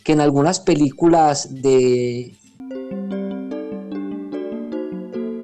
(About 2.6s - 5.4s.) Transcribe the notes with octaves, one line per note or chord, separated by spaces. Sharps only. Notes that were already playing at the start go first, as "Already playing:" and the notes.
Already playing: C4
G4 C5
G3
C4 G4 D5
C4
D#4 A4 D5
G3
D4 G4
A3
D4 F#4 A4 D5
A#3
D#4 F#4 C5
F#3
A#3 F#4 A4 C5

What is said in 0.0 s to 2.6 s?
que en algunas películas de,